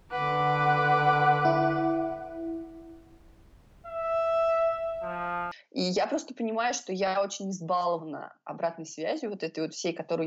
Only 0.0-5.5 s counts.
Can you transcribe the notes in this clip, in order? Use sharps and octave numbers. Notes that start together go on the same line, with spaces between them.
D3 B4 F#5 D6
E4
E5
F3